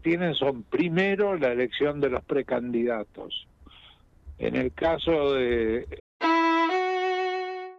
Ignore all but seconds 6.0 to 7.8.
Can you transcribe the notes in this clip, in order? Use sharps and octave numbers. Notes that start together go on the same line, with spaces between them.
E4
F#4